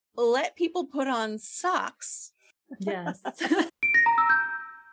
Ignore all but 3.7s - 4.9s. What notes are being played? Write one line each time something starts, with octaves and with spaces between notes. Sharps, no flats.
D7
A#6
A#5
E6
G6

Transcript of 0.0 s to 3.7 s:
let people put on socks, Yes.